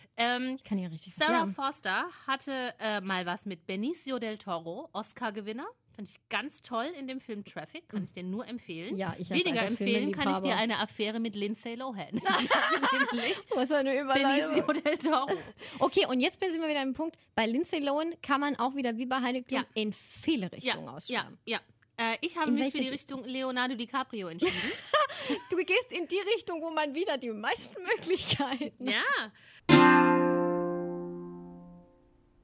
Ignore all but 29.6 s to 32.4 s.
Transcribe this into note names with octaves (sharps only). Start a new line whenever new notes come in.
F3 C4 D4 F4